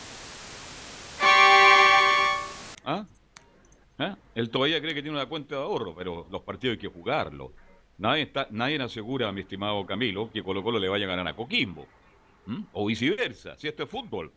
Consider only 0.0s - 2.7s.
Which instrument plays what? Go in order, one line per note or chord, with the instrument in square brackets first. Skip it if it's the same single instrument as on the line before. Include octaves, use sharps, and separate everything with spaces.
[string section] G4 C6 [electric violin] D5 C#6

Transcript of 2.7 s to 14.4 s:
¿Ah? ¿Ah? Él todavía cree que tiene una cuenta de ahorro, pero los partidos hay que jugarlos. Nadie, está, nadie asegura, mi estimado Camilo, que Colo Colo le vaya a ganar a Coquimbo. ¿Mm? O viceversa, si esto es fútbol.